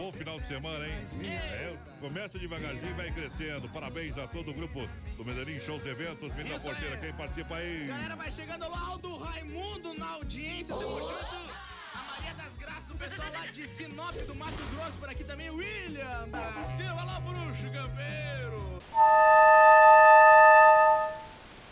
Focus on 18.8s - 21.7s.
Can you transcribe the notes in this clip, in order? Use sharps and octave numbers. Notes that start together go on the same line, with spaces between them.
D#5 A5